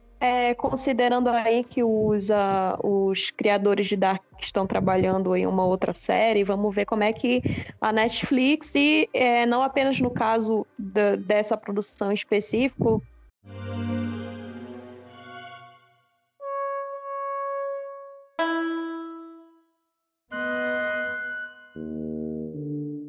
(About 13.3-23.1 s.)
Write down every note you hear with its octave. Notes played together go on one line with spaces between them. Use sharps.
G2 A#3 C5 D6 F6 F#6
G#4 G6
B2
F5 C#6 F#6
C#5
C#5
E4
B3 D#5 C6 F#6
D#2
D3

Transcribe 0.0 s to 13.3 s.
é, considerando aí que os, os criadores de Dark estão trabalhando em uma outra série, vamos ver como é que a Netflix, e é, não apenas no caso da, dessa produção específica,